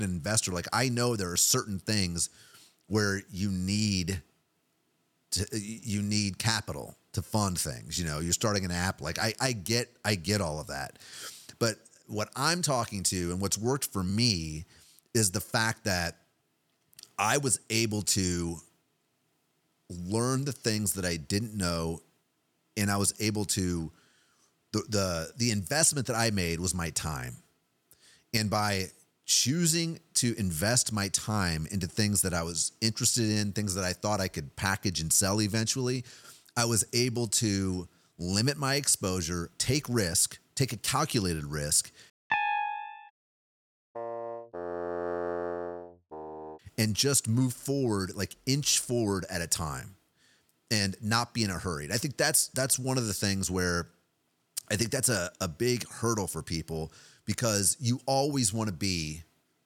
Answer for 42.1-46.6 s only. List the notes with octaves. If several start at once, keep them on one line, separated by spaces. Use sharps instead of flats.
G#5 A5
A#2
F2
D#2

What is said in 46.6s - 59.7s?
and just move forward, like inch forward at a time and not be in a hurry. I think that's that's one of the things where I think that's a, a big hurdle for people because you always want to be